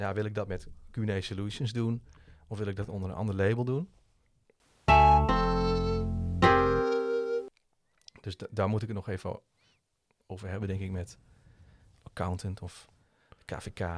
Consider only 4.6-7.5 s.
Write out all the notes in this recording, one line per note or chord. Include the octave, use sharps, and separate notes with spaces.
D2 A3 E5 G#5
F1 C4 A4
C4 G4 G#4 A#4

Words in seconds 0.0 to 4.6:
ja, wil ik dat met Q&A Solutions doen? Of wil ik dat onder een ander label doen?